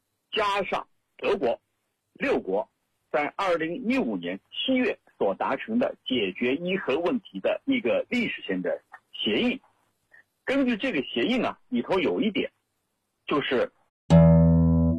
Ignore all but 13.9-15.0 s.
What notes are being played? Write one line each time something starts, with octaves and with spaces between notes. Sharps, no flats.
E2